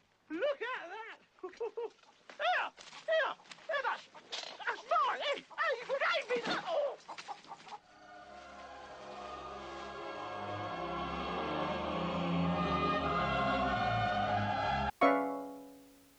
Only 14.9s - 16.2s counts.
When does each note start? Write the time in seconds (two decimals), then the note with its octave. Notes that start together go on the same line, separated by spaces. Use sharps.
15.01 C#4 B4 D5 E5 F5 C#6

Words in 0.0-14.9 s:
Look at that. here, here, here, that's, that's mine. Hey, hey,